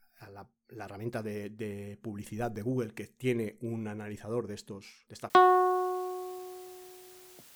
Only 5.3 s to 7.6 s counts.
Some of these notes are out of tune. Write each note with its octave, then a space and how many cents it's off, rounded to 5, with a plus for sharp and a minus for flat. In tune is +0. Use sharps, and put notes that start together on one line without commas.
F#4 -15